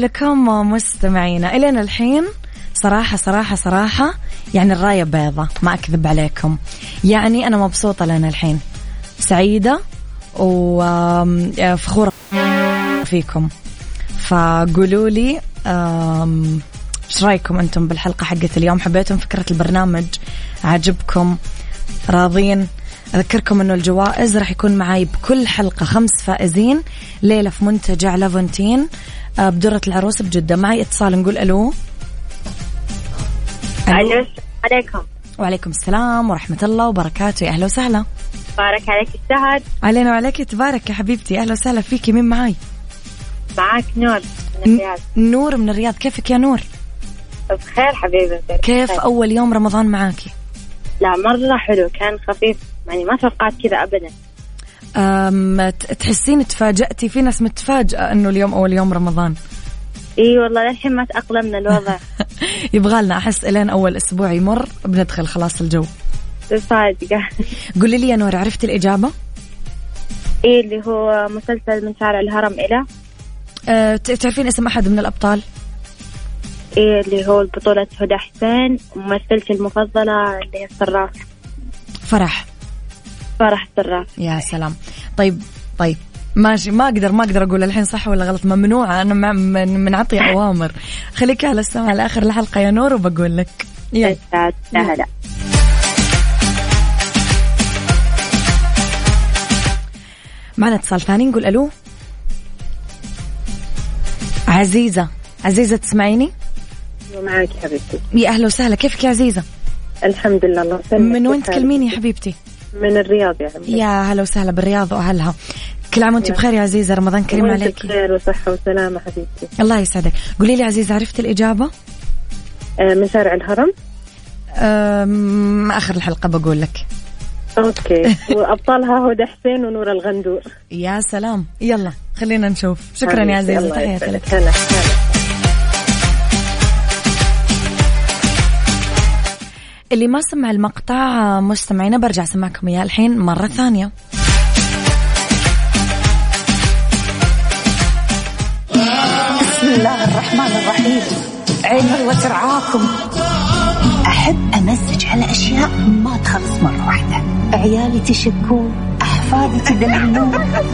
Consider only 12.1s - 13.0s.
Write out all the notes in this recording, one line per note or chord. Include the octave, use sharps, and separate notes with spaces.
G3 C#4